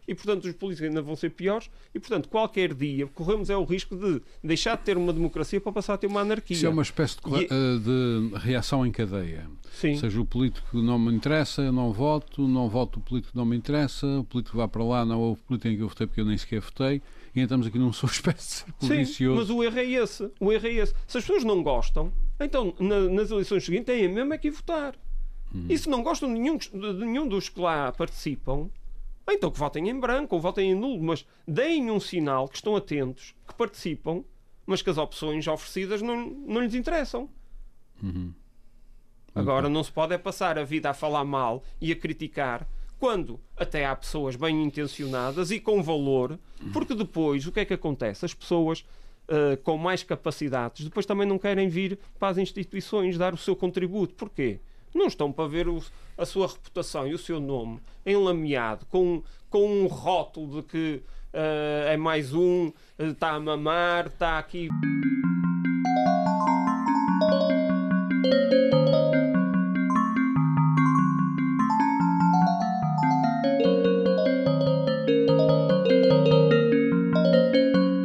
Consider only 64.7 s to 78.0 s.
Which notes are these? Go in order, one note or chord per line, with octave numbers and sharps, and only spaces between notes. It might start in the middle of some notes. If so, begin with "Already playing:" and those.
Already playing: D#3 F#3 A#3
C#4
C4
F3
F3
C4
C4 F#5
D#5
F#3 F5
F#3 A5
C6
C4 A#5
A3 C6
C#4 A#5
A5
F#3
D#5
F#3 C#5
D#5
C4
F#3
F#3
C4
C5
A#3 C#5
C#4 C5
D#3 C5
C#5
D#3 D#5
C4
F#3
F#3
C4
C6
A3 C#6
C4
D#3
D#3
C4 C#6
C6
F#3 C#6
F#3
C4
A3 C6
A5
C#4 A#5
F3 A5
F3 A5
F#5
F#3
F5
A3 F#5
D#3
C4 A5
F#5
A#3 F5
C#4 C#5
A#4
F#3 C5
F#3 A#4
F#3 C5
D#5
C4 C#5
D#3 C#5
C#5
D#3 C5
A3 C5
C#4 A#4
D#3 C5
D#5
D#3 C#5
F#3 C5
A#4
C4 C5
C5
D#3 C#5
A#4
D#3 C5
A#3 A#4
C#4
F3
F3 D#5
C#5
A#3 C5
C#4 C5
F#3 C5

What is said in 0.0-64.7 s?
e, portanto, os políticos ainda vão ser piores, e, portanto, qualquer dia corremos é o risco de deixar de ter uma democracia para passar a ter uma anarquia. Isso é uma espécie de, E- eh, de reação em cadeia. Sim. Ou seja, o político não me interessa, eu não voto, não voto o político que não me interessa, o político vai para lá, não houve político em que eu votei porque eu nem sequer votei, e entramos aqui num espécie de Sim, mas o erro é esse. O erro é esse. Se as pessoas não gostam, então na- nas eleições seguintes têm mesmo é que ir votar. E se não gostam de nenhum, de nenhum dos que lá participam, então que votem em branco ou votem em nulo, mas deem um sinal que estão atentos, que participam, mas que as opções oferecidas não, não lhes interessam. Agora não se pode é passar a vida a falar mal e a criticar quando até há pessoas bem intencionadas e com valor, porque depois o que é que acontece? As pessoas ah, com mais capacidades depois também não querem vir para as instituições dar o seu contributo. Porquê? Não estão para ver o- a sua reputação e o seu nome enlameado com, com um rótulo de que ah, é mais um, ah, está a mamar, está aqui